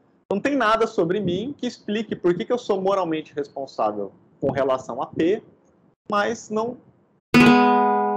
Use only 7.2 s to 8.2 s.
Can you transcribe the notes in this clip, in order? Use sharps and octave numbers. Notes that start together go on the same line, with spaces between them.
B3
G#3
B3